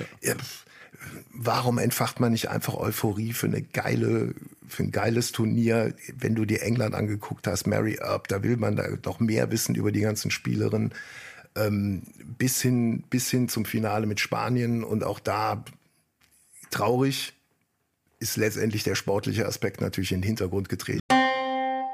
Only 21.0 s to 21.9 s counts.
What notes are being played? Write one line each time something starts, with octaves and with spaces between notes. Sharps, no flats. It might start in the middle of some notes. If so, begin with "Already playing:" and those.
C4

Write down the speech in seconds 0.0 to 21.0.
Ja. Warum entfacht man nicht einfach Euphorie für eine geile, für ein geiles Turnier? Wenn du dir England angeguckt hast, Mary Earp, da will man da noch mehr wissen über die ganzen Spielerinnen. Ähm, bis hin, bis hin zum Finale mit Spanien und auch da traurig, ist letztendlich der sportliche Aspekt natürlich in den Hintergrund getreten.